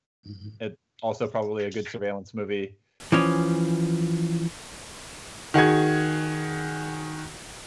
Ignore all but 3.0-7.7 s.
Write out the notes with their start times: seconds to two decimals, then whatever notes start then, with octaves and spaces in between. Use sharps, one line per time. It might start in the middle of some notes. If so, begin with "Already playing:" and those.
3.12 E3 F3 C#4
5.54 D#3 F#4 G#4 G#6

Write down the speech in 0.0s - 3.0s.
Mm-hmm. It also probably a good surveillance movie.